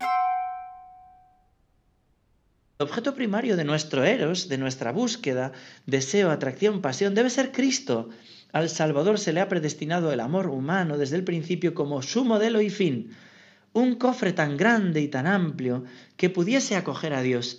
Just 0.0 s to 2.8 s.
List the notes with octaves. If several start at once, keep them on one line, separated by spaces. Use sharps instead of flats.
F#5 G5 C6 E6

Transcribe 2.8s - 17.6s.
objeto primario de nuestro eros, de nuestra búsqueda, deseo, atracción, pasión, debe ser Cristo. Al Salvador se le ha predestinado el amor humano desde el principio como su modelo y fin. Un cofre tan grande y tan amplio que pudiese acoger a Dios.